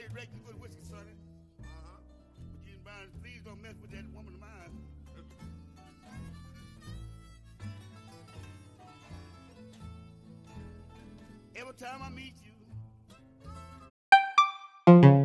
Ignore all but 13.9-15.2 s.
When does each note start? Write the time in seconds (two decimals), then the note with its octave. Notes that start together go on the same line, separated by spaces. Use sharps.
14.12 G5
14.38 D6
14.87 F3
15.03 C#3